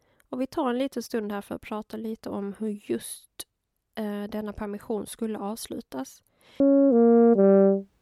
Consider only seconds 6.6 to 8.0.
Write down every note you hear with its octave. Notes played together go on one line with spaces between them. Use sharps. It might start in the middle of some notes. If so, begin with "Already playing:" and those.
Already playing: C#4
A#3
G3